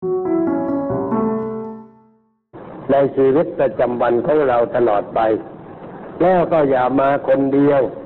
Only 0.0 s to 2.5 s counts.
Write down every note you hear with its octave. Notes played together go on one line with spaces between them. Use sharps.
F#3
E4
C#4
C#4
C2
A3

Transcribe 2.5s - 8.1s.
ในชีวิตประจำวันของเราตลอดไปแล้วก็อย่ามาคนเดียว